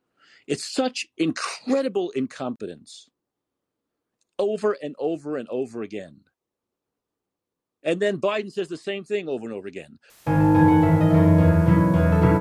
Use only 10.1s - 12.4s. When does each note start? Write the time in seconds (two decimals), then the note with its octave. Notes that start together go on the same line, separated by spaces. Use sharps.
10.26 G#1 G#5
10.40 A5
10.54 F#2 E3 A3 G#5
10.68 F#5
10.82 G#1 E5
11.01 D#5
11.10 F#2 E3 A3
11.38 E2
11.66 B2 F#3 C#4 E4
11.94 E2
12.12 A4
12.22 B2 F#3 C#4 E4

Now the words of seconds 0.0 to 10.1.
It's such incredible incompetence over and over and over again. And then Biden says the same thing over and over again.